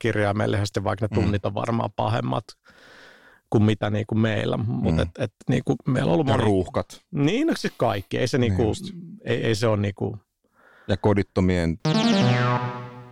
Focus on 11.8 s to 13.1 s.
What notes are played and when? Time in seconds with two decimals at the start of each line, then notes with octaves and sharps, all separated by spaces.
11.85 D#3
11.94 A3
12.03 A#3
12.12 G3
12.21 B2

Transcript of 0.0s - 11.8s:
kirjaimellisesti, vaikka ne mm. tunnit on varmaan pahemmat kuin mitä niin kuin meillä. Mutta mm. et, et, niin kuin meillä on ollut ja moni... ruuhkat. Niin, no se kaikki. Ei se, niin kuin, niin ei, ei se ole niin kuin, ja kodittomien